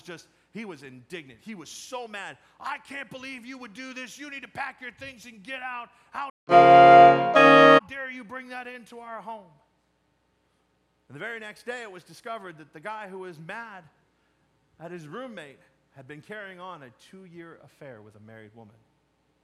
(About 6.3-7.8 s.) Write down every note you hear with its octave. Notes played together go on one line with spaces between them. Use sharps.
C#3 F3 A#3 F5
D#3 A#3 C#4 D#5